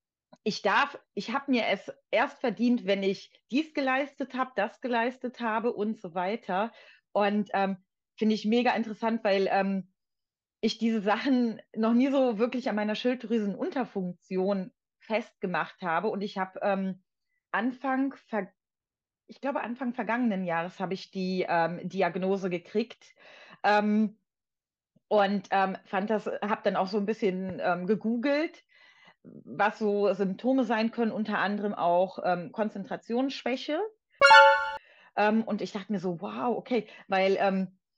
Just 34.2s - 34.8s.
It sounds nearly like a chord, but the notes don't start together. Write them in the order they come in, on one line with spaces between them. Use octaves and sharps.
C#5 F6 C#6 A5 F#6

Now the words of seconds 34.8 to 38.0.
Ähm, und ich dachte mir so, wow, okay, weil ähm,